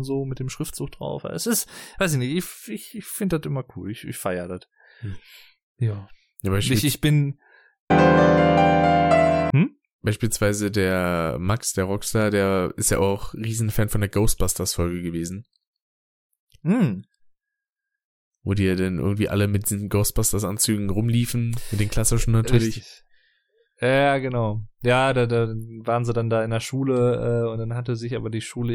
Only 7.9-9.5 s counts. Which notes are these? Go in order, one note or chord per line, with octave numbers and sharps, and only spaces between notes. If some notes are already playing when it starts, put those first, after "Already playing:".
Already playing: E2 D3 G3 B3 F4 G5
C5
D5
F5
G5
F5
E5